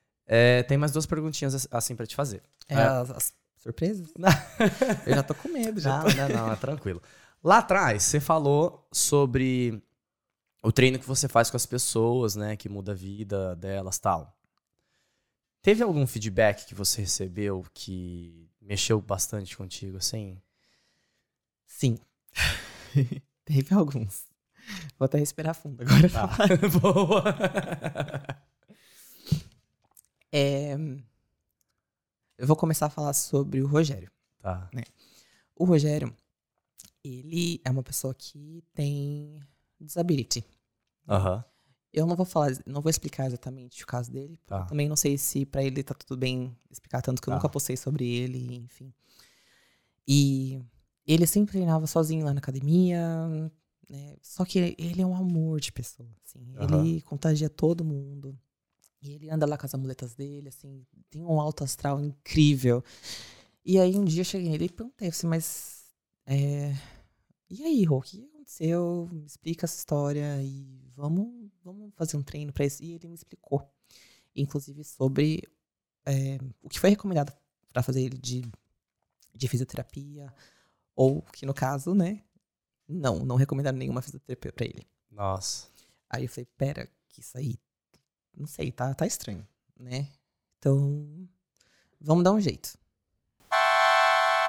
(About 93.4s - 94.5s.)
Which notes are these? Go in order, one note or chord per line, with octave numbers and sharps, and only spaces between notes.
E5 F#5 G5 A5 C6 C#6